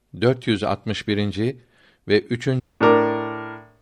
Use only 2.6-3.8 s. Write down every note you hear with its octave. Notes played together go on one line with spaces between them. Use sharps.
A2 D4 A#4 D6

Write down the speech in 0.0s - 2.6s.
461. ve 3.